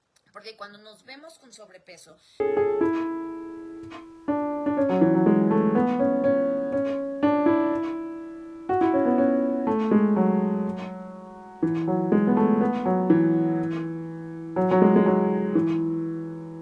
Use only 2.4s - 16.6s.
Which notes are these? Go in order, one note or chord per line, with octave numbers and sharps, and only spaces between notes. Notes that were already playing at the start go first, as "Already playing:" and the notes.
Already playing: C#4 G#4 A4
G#4
E4
D4
D4
C#4
F#3
E3
F#3
G#3
A3
B3
C#4
C#4
C#4
D4
E4
F#4
E4
C#4
B3
C#4
A3
G#3
F#3
E3
F#3
G#3
B3
A3
B3
F#3
E3
F#3
F#3
G#3
G#3
F#3
E3